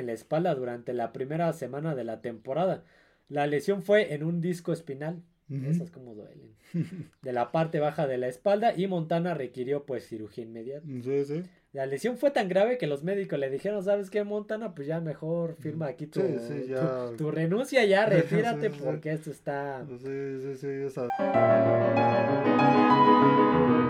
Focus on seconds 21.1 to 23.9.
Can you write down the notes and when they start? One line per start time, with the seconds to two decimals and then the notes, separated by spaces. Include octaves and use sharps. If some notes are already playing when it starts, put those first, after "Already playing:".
Already playing: G5
21.19 G3 C#4
21.34 A#2 E5
21.50 G3 C#4
21.66 A#2
21.81 G3 C#4
21.96 A#2 G#5
22.12 G3 C#4
22.28 C#3
22.43 G#3 B3 D#4
22.59 C#3 G#5
22.74 G#3 B3 D#4
22.90 C#3 B5
23.06 G#3 B3 D#4
23.21 C#3
23.37 G#3 B3 D#4
23.52 E2
23.67 B2 A#3 D#4